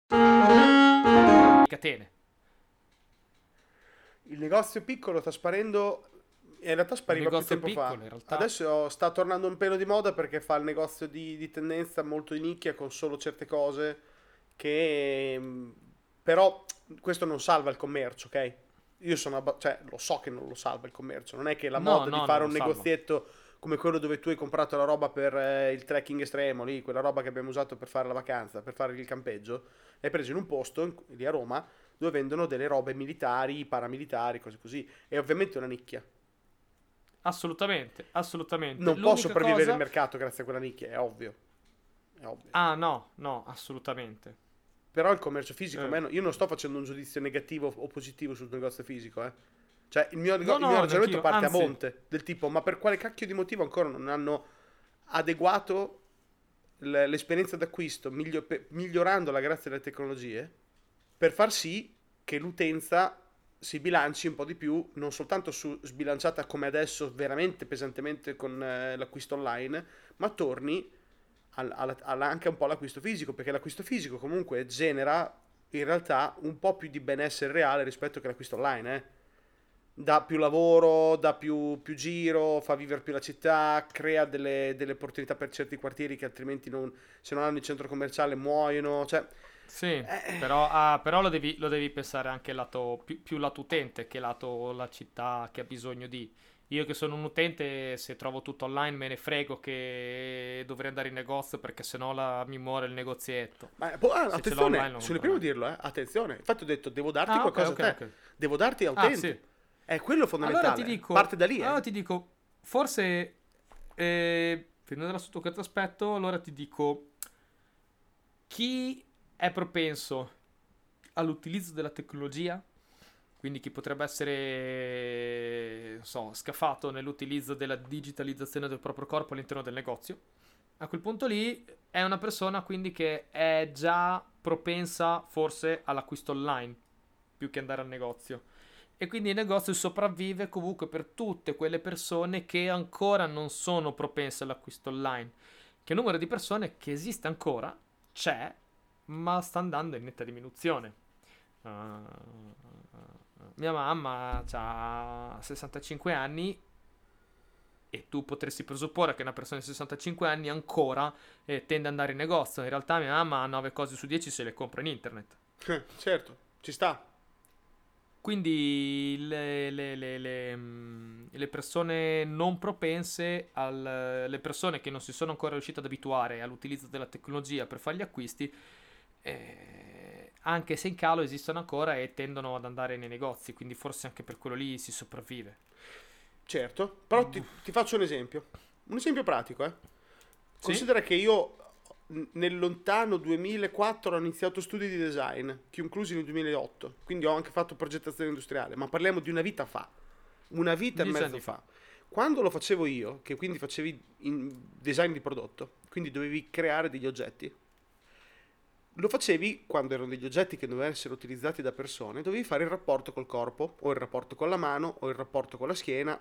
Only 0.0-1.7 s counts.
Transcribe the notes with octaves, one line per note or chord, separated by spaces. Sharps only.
A#3 G#4
G#3
A#3
C#4
A#3 G#4
F4
G#3 D#4
C#4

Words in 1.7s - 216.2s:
catene. Il negozio piccolo sta sparendo. In realtà spariva più tempo piccolo, fa. Adesso sta tornando un pelo di moda perché fa il negozio di, di tendenza molto di nicchia con solo certe cose. Che mm, però questo non salva il commercio, ok? Io sono abba- cioè, lo so che non lo salva il commercio, non è che la no, moda no, di fare un negozietto come quello dove tu hai comprato la roba per eh, il trekking estremo, lì, quella roba che abbiamo usato per fare la vacanza, per fare il campeggio, l'hai preso in un posto in, lì a Roma dove vendono delle robe militari, paramilitari, cose così. È ovviamente una nicchia. Assolutamente, assolutamente. Non L'unica posso sopravvivere cosa... il mercato grazie a quella nicchia, è ovvio. È ovvio. Ah, no, no, assolutamente. Però il commercio fisico, eh. meno, io non sto facendo un giudizio negativo o positivo sul negozio fisico, eh. Cioè, il mio, no, il mio ragionamento parte anzi. a monte, del tipo, ma per quale cacchio di motivo ancora non hanno adeguato l'esperienza d'acquisto, miglio, migliorandola grazie alle tecnologie, per far sì che l'utenza si bilanci un po' di più, non soltanto su, sbilanciata come adesso veramente pesantemente con eh, l'acquisto online, ma torni al, al, al, anche un po' l'acquisto fisico, perché l'acquisto fisico comunque genera in realtà un po' più di benessere reale rispetto che l'acquisto online, eh. Dà più lavoro, dà più, più, giro, fa vivere più la città, crea delle, delle, opportunità per certi quartieri che altrimenti non, se non hanno il centro commerciale muoiono. Cioè, sì, eh. però, ah, però lo, devi, lo, devi, pensare anche lato, più, più lato utente che lato la città che ha bisogno di io che sono un utente, se trovo tutto online me ne frego che dovrei andare in negozio perché sennò la, mi muore il negozietto. Ma, boh, ah, attenzione, online, sono il primo a dirlo, eh. attenzione. Infatti ho detto, devo darti ah, qualcosa okay, okay, okay. Devo darti a utente. Ah, sì. È quello fondamentale. Allora ti dico, Parte da lì. Allora eh. ti dico, forse, eh, prendendo sotto questo aspetto, allora ti dico, chi è propenso all'utilizzo della tecnologia quindi chi potrebbe essere, so, scafato nell'utilizzo della digitalizzazione del proprio corpo all'interno del negozio. A quel punto lì è una persona quindi che è già propensa forse all'acquisto online più che andare al negozio. E quindi il negozio sopravvive comunque per tutte quelle persone che ancora non sono propense all'acquisto online. Che numero di persone che esiste ancora c'è, ma sta andando in netta diminuzione. Uh, mia mamma ha 65 anni e tu potresti presupporre che una persona di 65 anni ancora eh, tende ad andare in negozio. In realtà mia mamma ha 9 cose su 10 se le compra in internet. Eh, certo, ci sta. Quindi le, le, le, mm, le persone non propense, al, le persone che non si sono ancora riuscite ad abituare all'utilizzo della tecnologia per fare gli acquisti, eh, anche se in calo esistono ancora e tendono ad andare nei negozi, quindi forse anche per quello lì si sopravvive. Certo, però ti, ti faccio un esempio. Un esempio pratico, eh. Sì? Considera che io nel lontano 2004 ho iniziato studi di design, conclusi nel 2008, quindi ho anche fatto progettazione industriale, ma parliamo di una vita fa, una vita e mezzo anni fa. Quando lo facevo io, che quindi facevi design di prodotto, quindi dovevi creare degli oggetti, lo facevi quando erano degli oggetti che dovevano essere utilizzati da persone, dovevi fare il rapporto col corpo, o il rapporto con la mano, o il rapporto con la schiena,